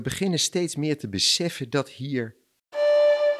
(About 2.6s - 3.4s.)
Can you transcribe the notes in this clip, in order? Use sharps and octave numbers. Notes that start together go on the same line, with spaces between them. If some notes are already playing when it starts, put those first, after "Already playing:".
D5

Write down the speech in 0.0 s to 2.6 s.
beginnen steeds meer te beseffen dat hier